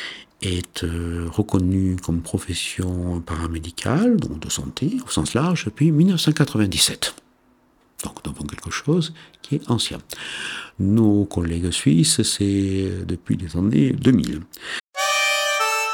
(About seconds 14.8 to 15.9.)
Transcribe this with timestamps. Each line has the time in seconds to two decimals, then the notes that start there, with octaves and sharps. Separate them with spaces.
14.97 D5 D#5 G5
15.60 A4 E6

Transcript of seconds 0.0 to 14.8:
est reconnue comme profession paramédicale, donc de santé au sens large, depuis 1997. Donc nous avons quelque chose qui est ancien. Nos collègues suisses, c'est depuis les années 2000.